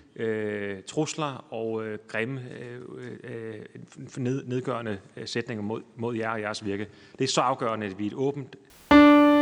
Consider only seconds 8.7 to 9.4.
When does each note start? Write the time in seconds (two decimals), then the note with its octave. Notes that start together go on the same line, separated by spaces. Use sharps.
8.91 D4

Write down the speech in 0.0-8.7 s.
øh, trusler og øh, grimme, øh, øh, øh ned, nedgørende øh, sætninger mod, mod jer og jeres virke. Det er så afgørende, at vi i et åbent